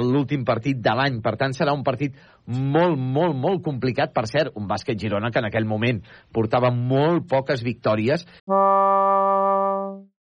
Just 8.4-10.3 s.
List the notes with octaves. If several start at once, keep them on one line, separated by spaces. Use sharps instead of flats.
G3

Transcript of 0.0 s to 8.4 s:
l'últim partit de l'any. Per tant, serà un partit molt, molt, molt complicat. Per cert, un bàsquet Girona que en aquell moment portava molt poques victòries